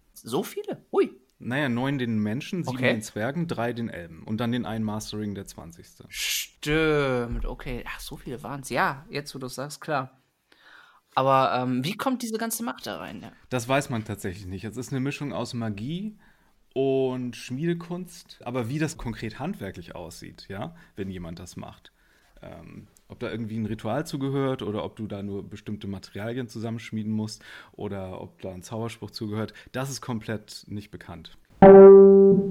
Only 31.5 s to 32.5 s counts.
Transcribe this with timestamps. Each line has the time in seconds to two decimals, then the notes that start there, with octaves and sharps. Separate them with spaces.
31.62 G3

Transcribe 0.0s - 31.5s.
So viele? Ui. Naja, neun den Menschen, sieben Okay. den Zwergen, drei den Elben. Und dann den einen Mastering der 20. Stimmt, okay. Ach, so viele waren's. Ja, jetzt wo du sagst, klar. Aber ähm, wie kommt diese ganze Macht da rein? Ja? Das weiß man tatsächlich nicht. Es ist eine Mischung aus Magie und Schmiedekunst, aber wie das konkret handwerklich aussieht, ja, wenn jemand das macht. Ähm, ob da irgendwie ein Ritual zugehört oder ob du da nur bestimmte Materialien zusammenschmieden musst oder ob da ein Zauberspruch zugehört, das ist komplett nicht bekannt.